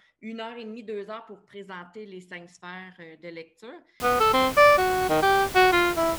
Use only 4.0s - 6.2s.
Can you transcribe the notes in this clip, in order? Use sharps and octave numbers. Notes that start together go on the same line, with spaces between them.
B3
A4
C4
D5
F#4
D#3
G4
F#4
F4
E4